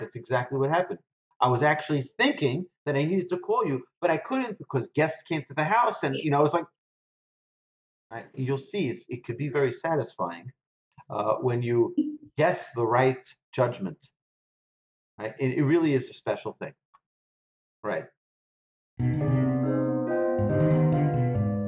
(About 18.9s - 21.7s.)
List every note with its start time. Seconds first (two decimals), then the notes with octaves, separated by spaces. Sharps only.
18.99 B2 D#4
19.14 D3
19.21 G#4 D5
19.28 C3
19.42 B3
19.63 D#4 G#4 C5
19.85 B3
20.07 F4 C5 D#5 G5
20.28 B3
20.38 G#2
20.49 D3 D#4 G4 C5 D#5
20.60 D#3
20.71 D#3 B3
20.92 D3 F4 G#4 B4 F5
21.13 B2 G#4
21.35 G#2 B4 D5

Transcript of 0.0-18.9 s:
That's exactly what happened. I was actually thinking that I needed to call you, but I couldn't because guests came to the house and, you know, I was like, right, you'll see it, it could be very satisfying uh, when you guess the right judgment. Right? It, it really is a special thing. Right.